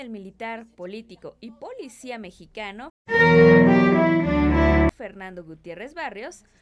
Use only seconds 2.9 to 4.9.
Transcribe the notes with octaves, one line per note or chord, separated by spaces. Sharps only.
E2 B2 F#3 A#4
G4
E4
D2 D3 F#3 D4
E4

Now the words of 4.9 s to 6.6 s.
Fernando Gutiérrez Barrios,